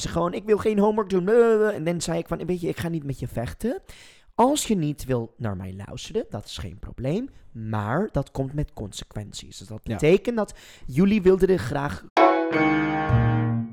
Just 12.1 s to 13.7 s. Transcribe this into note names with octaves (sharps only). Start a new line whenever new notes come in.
E4 F#4 B4 C#5 G#5
C#2 D#3 C#7
A#2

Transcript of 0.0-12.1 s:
ze gewoon... Ik wil geen homework doen. En dan zei ik van, weet je, ik ga niet met je vechten. Als je niet wil naar mij luisteren, dat is geen probleem. Maar dat komt met consequenties. Dus dat Ja. betekent dat jullie wilden er graag